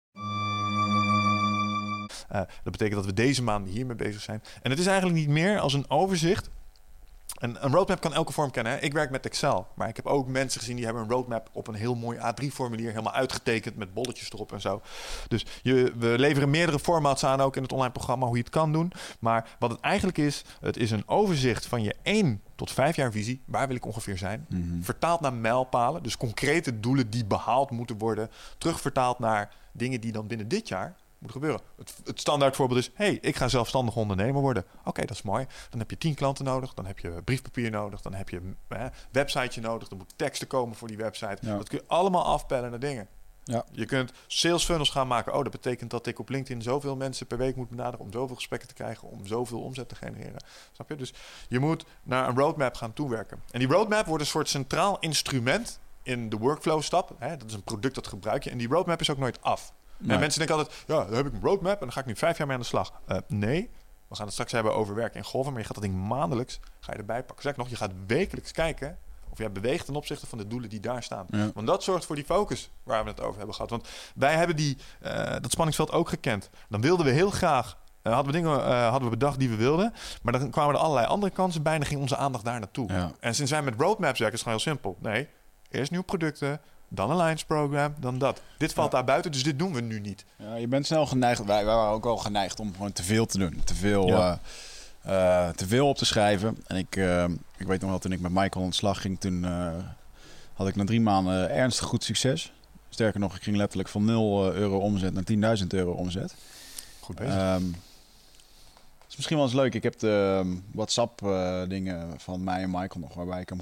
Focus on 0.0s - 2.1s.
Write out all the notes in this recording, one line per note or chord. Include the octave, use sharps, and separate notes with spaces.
G#2 D6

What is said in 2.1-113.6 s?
Eh, dat betekent dat we deze maanden hiermee bezig zijn. En het is eigenlijk niet meer als een overzicht. En een roadmap kan elke vorm kennen. Hè? Ik werk met Excel. Maar ik heb ook mensen gezien die hebben een roadmap op een heel mooi A3-formulier helemaal uitgetekend met bolletjes erop en zo. Dus je, we leveren meerdere formats aan ook in het online programma hoe je het kan doen. Maar wat het eigenlijk is, het is een overzicht van je 1 tot 5 jaar visie. Waar wil ik ongeveer zijn? Mhm. Vertaald naar mijlpalen. Dus concrete doelen die behaald moeten worden. Terugvertaald naar dingen die dan binnen dit jaar moeten gebeuren. Het, het standaard voorbeeld is: hey, ik ga zelfstandig ondernemer worden. Oké, dat is mooi. Dan heb je 10 klanten nodig. Dan heb je briefpapier nodig. Dan heb je een websiteje nodig. Er moet teksten komen voor die website. Ja. Dat kun je allemaal afpellen naar dingen. Ja. Je kunt sales funnels gaan maken. Oh, dat betekent dat ik op LinkedIn zoveel mensen per week moet benaderen om zoveel gesprekken te krijgen, om zoveel omzet te genereren. Snap je? Dus je moet naar een roadmap gaan toewerken. En die roadmap wordt een soort centraal instrument in de workflow stap. Hè? Dat is een product dat gebruik je. En die roadmap is ook nooit af. Nee. En mensen denken altijd, ja, dan heb ik een roadmap en dan ga ik nu vijf jaar mee aan de slag. Eh, nee, we gaan het straks hebben over werken in golven, maar je gaat dat ding maandelijks ga je erbij pakken. Zeg nog, je gaat wekelijks kijken of jij beweegt ten opzichte van de doelen die daar staan. Ja. Want dat zorgt voor die focus waar we het over hebben gehad. Want wij hebben die, eh, dat spanningsveld ook gekend. Dan wilden we heel graag, eh, hadden we dingen hadden we bedacht die we wilden, maar dan kwamen er allerlei andere kansen bij en dan ging onze aandacht daar naartoe. Ja. En sinds wij met roadmaps werken is het gewoon heel simpel. Nee, eerst nieuwe producten, dan een Alliance program, dan dat. Dit valt daar buiten, dus dit doen we nu niet. Ja, je bent snel geneigd. Wij, wij waren ook al geneigd om gewoon te veel te doen. Te veel, Ja. eh, eh, te veel op te schrijven. En ik, eh, ik weet nog wel, toen ik met Michael aan de slag ging, toen had ik na drie maanden ernstig goed succes. Sterker nog, ik ging letterlijk van 0 euro omzet naar 10.000 euro omzet. Goed bezig. Ehm is misschien wel eens leuk. Ik heb de ehm, WhatsApp eh, dingen van mij en Michael nog, waarbij ik hem